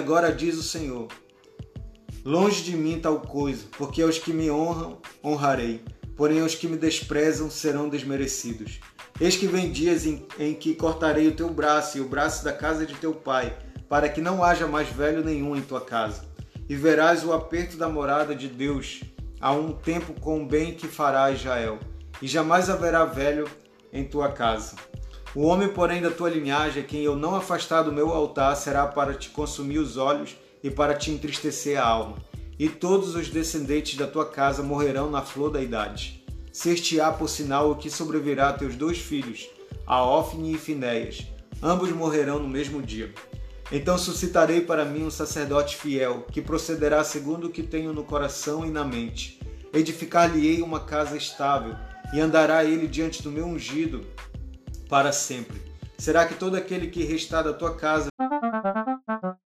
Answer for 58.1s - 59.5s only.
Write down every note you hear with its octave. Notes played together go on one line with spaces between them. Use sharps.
C4
D4
A#3
A3
G3
A3
C4
A3
F#3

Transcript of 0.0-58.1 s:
agora diz o Senhor: Longe de mim tal coisa, porque aos que me honram, honrarei, porém aos que me desprezam serão desmerecidos. Eis que vem dias em, em que cortarei o teu braço e o braço da casa de teu pai, para que não haja mais velho nenhum em tua casa. E verás o aperto da morada de Deus, a um tempo com o bem que fará Israel e jamais haverá velho em tua casa. O homem, porém, da tua linhagem, quem eu não afastar do meu altar, será para te consumir os olhos e para te entristecer a alma. E todos os descendentes da tua casa morrerão na flor da idade. Ser-te-á por sinal o que sobrevirá a teus dois filhos, a Ofne e Finéias. Ambos morrerão no mesmo dia. Então suscitarei para mim um sacerdote fiel, que procederá segundo o que tenho no coração e na mente. Edificar-lhe-ei uma casa estável, e andará ele diante do meu ungido para sempre. Será que todo aquele que restar da tua casa